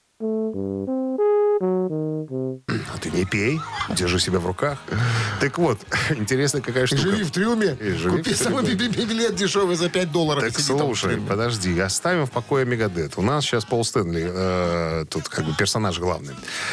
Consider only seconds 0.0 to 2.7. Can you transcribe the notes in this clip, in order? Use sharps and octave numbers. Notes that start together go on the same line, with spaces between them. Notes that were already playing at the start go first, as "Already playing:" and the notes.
A3
G2
C4
G#4
F#3
D#3
C3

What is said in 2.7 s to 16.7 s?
а ты не пей, держи себя в руках. Так вот, интересно, какая И штука. живи в трюме. И живи Купи в трюме. би- би- билет дешевый за 5 долларов. и Так слушай, подожди, оставим в покое Мегадет. У нас сейчас Пол Стэнли, э, тут как бы персонаж главный.